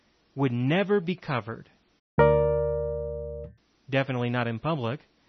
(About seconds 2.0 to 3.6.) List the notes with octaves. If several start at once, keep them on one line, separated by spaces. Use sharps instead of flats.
D2 A#4 D5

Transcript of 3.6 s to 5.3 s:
Definitely not in public.